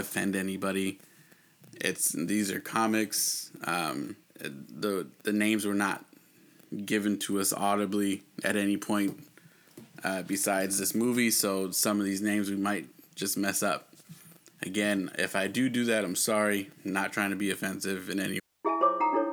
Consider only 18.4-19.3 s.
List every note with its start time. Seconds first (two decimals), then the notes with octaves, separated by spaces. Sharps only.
18.65 E4 G#4 E5 G#5 A5
18.81 F4 C5 C#5 E5 D6
19.00 D#4 F#5 G5 A#5 D#6
19.13 D4 E4 A4 C#5